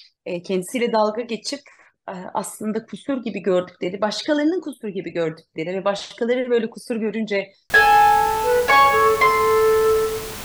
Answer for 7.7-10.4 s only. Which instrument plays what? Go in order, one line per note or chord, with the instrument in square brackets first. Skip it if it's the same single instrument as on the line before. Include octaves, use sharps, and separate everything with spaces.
[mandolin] A4 G#5
[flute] B4
[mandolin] C#5 C#6 [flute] G#5
[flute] A4
[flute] A4 [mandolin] C6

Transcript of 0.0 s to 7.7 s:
e, kendisiyle dalga geçip aslında kusur gibi gördükleri, başkalarının kusur gibi gördükleri ve başkaları böyle kusur görünce